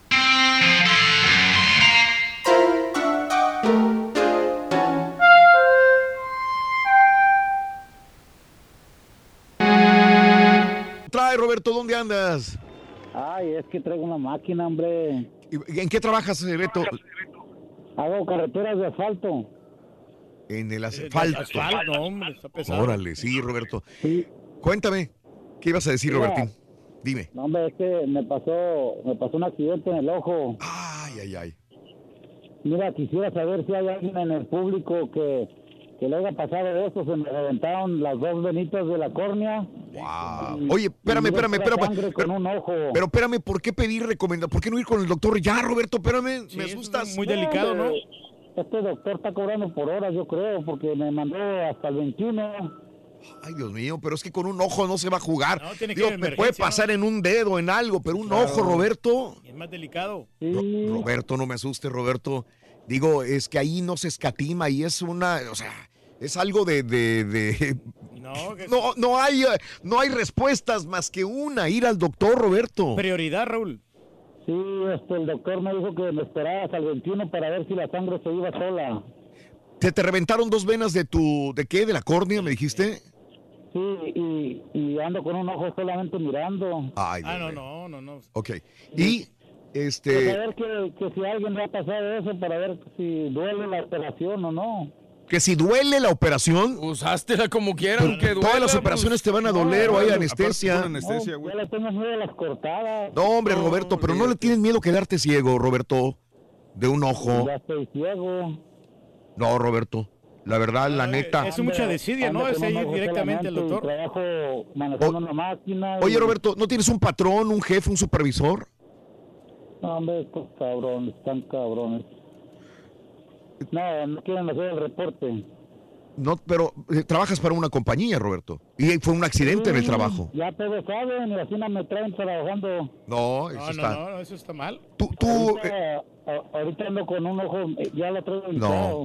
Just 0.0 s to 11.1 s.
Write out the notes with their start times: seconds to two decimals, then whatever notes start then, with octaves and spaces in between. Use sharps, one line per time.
0.12 C4
0.61 F3
0.86 A4 C6
1.22 F#2 F#3
1.53 D2 C6
1.81 F5 A#5
2.44 E4 F4 A#4 C5 A#5 B5
2.94 D4 E5 F#5 C#6
3.30 D#5 F#5 G5 C#6 D6
3.63 A3 G4 A#4
4.15 D4 F4 G#4 C5 D#5
4.71 E3 C#4 F#4 A5
5.21 F5
5.55 C5
6.17 C6
6.86 G5
9.60 F#3 G#3